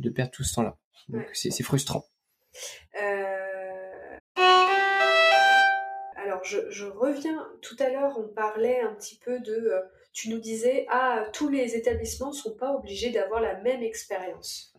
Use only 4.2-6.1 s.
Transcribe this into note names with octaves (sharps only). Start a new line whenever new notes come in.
F#4
G4
E5
G5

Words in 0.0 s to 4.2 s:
de perdre tout ce temps-là. Donc c'est frustrant. Euh,